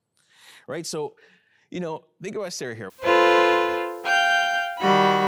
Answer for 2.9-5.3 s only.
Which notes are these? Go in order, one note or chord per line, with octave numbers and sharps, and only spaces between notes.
F4 A4 B4 C5
F5 G5 G6
D#3 G3 F#4 B5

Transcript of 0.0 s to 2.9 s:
Right? So, you know, think about Sarah here.